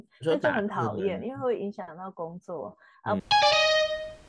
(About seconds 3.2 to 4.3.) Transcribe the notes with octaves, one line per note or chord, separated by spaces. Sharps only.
G#5
D5
D#5